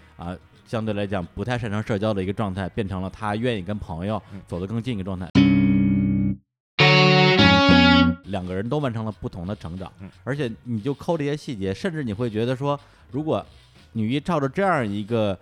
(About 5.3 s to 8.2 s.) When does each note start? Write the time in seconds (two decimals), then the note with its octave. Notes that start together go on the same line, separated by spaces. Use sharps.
5.35 C2 G2 C#4
6.80 D3 F#3 C#5
7.39 F2 G#2 C#4
7.68 F2 G#3 B3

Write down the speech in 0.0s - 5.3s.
啊。相对来讲不太擅长社交的一个状态，变成了她愿意跟朋友嗯走得更近一个状态。